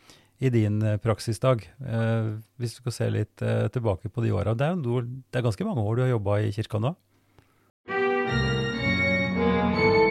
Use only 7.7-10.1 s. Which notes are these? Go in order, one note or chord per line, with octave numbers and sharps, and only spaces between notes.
B3 G4
C2 A2 A#3 F6 A#6
C2 F#2 A#2 C#4 A#6 C#7
E2 B2 F#3 G#3 A#3
G1 G#2 E3 A4 C#7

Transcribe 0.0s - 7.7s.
i din praksisdag? Eh, hvis du skal se litt eh, tilbake på de åra. Det, det, er ganske mange år du har jobba i kirka nå?